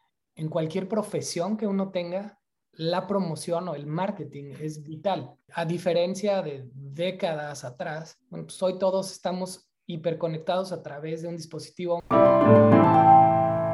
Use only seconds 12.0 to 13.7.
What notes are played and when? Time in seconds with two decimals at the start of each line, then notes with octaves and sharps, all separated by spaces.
12.11 C3 G3 E4 D6
12.25 C6
12.41 A2 G3 D4 C6
12.55 C6
12.71 C3 E3 C4 E4 C6
12.84 A5
12.94 G5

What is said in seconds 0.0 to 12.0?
en cualquier profesión que uno tenga, la promoción o el marketing es vital. A diferencia de décadas atrás, pues hoy todos estamos hiperconectados a través de un dispositivo